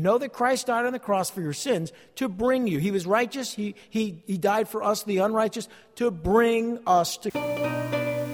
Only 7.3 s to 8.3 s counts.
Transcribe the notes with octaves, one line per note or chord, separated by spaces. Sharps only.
B1 D4 D5
D5
B2 D#4 D#5
B3 D4 D5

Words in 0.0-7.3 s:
Know that Christ died on the cross for your sins to bring you. He was righteous, he, he, he died for us, the unrighteous, to bring us to